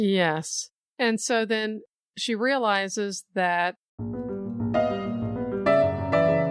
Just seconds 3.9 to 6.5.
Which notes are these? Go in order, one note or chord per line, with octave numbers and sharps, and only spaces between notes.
A#1
B3
G3
A#2
A#1
B3 D#5 F5
G3
A#2
A#1
B3
G3
C#3 D5 E5
F#2
F#2
E3 D5 E5
C#3